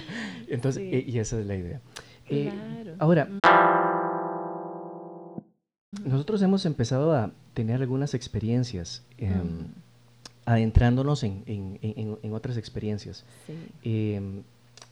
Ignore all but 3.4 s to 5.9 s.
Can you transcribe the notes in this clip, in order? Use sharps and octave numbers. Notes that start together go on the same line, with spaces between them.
E3 F3 G3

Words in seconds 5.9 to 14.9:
nosotros hemos empezado a tener algunas experiencias, em, adentrándonos en, en, otras experiencias. Em,